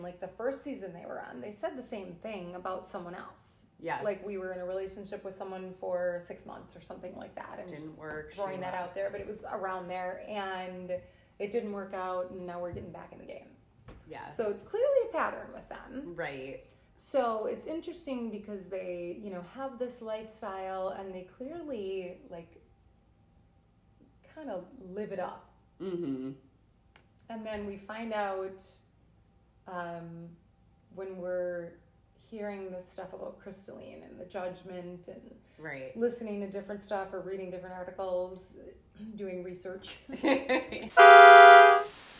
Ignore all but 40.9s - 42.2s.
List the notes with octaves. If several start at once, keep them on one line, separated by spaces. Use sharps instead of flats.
G4 G#4 B4 F5